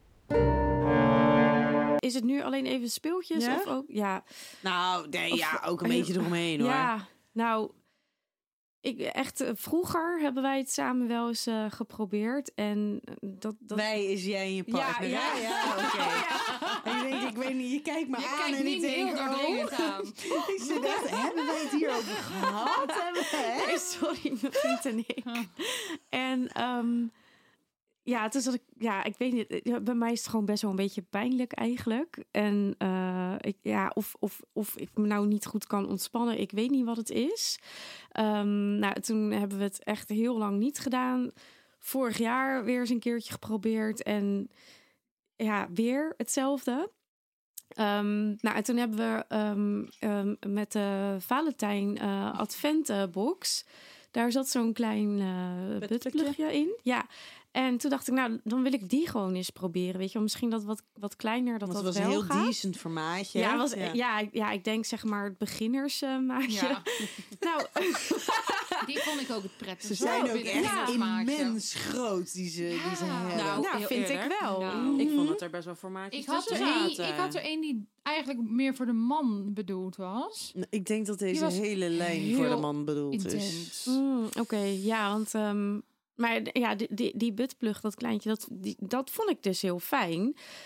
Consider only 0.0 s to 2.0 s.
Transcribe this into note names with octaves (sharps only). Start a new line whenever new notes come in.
C2 F#2 D4 A#4
D3 A#3 C#4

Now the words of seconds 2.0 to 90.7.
Is het nu alleen even speeltjes Ja? of ook? Ja, Nou, nee, ja, ook een beetje eromheen hoor. ja. Nou, ik echt eh, vroeger hebben wij het samen wel eens eh, geprobeerd en eh, dat dat. Wij is jij en je partner. Ja, hè? ja. oké. En je denkt, ik weet niet, je kijkt me Je aan kijkt en ik denk, oh, ik zit echt, hebben wij het hier over gehad? Hebben we, hè? Nee, sorry, mijn vriend en ik. En ehm, ja, toen zat ik, ja, ik weet niet. ja, Bij mij is het gewoon best wel een beetje pijnlijk eigenlijk. En eh, ik, ja, of, of, of ik me nou niet goed kan ontspannen, ik weet niet wat het is. Ehm, nou, toen hebben we het echt heel lang niet gedaan. Vorig jaar weer eens een keertje geprobeerd en ja, weer hetzelfde. Ehm, nou, en toen hebben we ehm, met de Valentijn eh Adventbox. Daar zat zo'n klein eh Buttplugje? buttplugje in. Ja. En toen dacht ik, nou, dan wil ik die gewoon eens proberen. Weet je wel, misschien dat wat, wat kleiner, dat Want het dat was een heel gaat. decent formaatje. Ja, was, ja. ja. Ja, ik denk zeg maar het beginnersmaatje. Ja, Nou, die vond ik ook het prettigste. Ze zijn ook Binnen echt smaakje. immens groot, die ze, die ze Ja. hebben. Nou, nou heel vind ik wel. Nou, ik vond dat er best wel formaatjes Ik had, er een, ik had er een die eigenlijk meer voor de man bedoeld was. ik denk dat deze hele lijn voor de man bedoeld is. Intens. Mm, Oké, ja, want... ehm, maar ja, die, die, die buttplug, dat kleintje, dat, dat vond ik dus heel fijn.